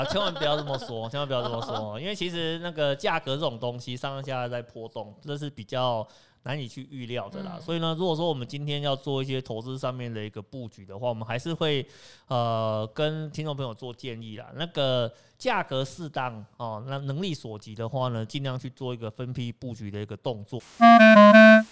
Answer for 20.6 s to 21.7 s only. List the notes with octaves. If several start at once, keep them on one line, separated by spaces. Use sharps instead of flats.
A#3
A3
G#3
A3